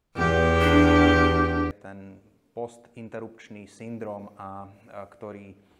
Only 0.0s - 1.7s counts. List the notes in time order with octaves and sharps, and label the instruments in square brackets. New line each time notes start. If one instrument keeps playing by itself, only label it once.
[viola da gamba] E2 G4
[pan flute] D4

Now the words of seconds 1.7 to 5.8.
ten postinterrupčný syndrom, a, a ktorý